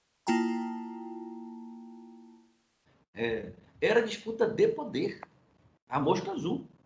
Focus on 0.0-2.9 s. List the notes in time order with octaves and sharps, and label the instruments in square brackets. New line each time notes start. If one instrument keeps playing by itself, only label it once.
[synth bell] A#3 E4 F4 G5 A5 A#5